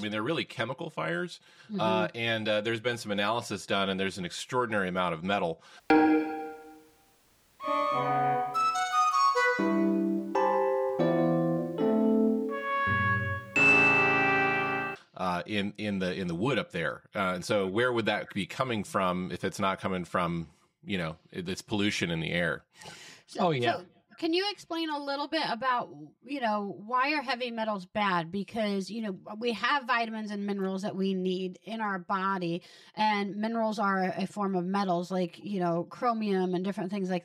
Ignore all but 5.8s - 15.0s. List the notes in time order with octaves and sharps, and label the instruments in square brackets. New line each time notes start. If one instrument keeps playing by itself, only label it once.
[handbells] D#4 A#4 G5
[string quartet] D4 D#5 C#6
[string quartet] C#3 [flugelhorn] B3
[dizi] E6
F#5
D#6
C#6
B4
[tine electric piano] G3 D4 E4
G4 C5 G#5 A5 B5
E3 B3 E4 F4 C5 D5
A3 C4 D4 A4
[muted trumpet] C#5
[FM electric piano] G2 A#2
[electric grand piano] A1 C#3 D4 [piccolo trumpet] G4 [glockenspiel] E7